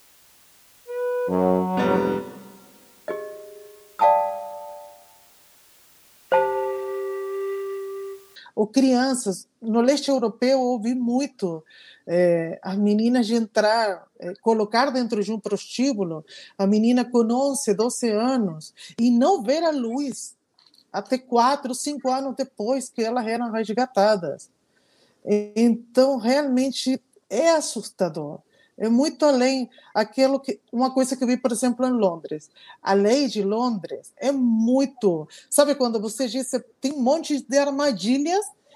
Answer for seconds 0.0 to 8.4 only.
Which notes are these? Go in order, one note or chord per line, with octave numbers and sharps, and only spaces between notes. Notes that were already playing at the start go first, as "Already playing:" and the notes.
B4
F#2 F#3
F1 G#2 G3 B3
G4 G#4 D#5
D5 F5 G5 A5 D6 D#6
G4 C5 A5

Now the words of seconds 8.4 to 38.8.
Ou crianças, no leste europeu, eu ouvi muito é, as meninas de entrar, é, colocar dentro de um prostíbulo a menina com 11, 12 anos e não ver a luz até quatro, cinco anos depois que elas eram resgatadas. Então, realmente é assustador. É muito além aquilo que uma coisa que eu vi, por exemplo, em Londres. A lei de Londres é muito, sabe quando você diz tem um monte de armadilhas